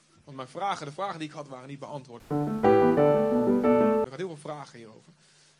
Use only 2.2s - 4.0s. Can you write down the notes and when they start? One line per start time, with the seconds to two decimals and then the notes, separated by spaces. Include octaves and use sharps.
2.30 D3
2.47 A3
2.63 A2 G4 B4
2.81 E3 B3
2.97 D3 A4 D5
3.14 A3
3.31 B2
3.47 G3 B3
3.64 B2 A4 D5
3.80 A3